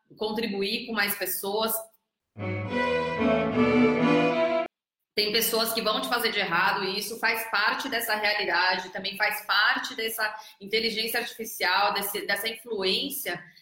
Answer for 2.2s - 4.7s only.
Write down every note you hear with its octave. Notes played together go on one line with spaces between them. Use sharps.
G#2 F#3
E2 B4 C5
E2 A3 A#3 C#4
D#2 B2 B3 A4 D5
E3 B3 D4 F4 B4
E4 F4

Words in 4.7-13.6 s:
Tem pessoas que vão te fazer de errado e isso faz parte dessa realidade, também faz parte dessa inteligência artificial, desse, dessa influência